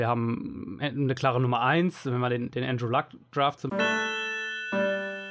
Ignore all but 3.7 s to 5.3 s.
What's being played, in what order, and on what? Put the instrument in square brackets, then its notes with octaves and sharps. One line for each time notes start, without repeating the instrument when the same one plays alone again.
[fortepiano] G3
[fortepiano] A3 [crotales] F#6 A6 E7 G7
[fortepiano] G3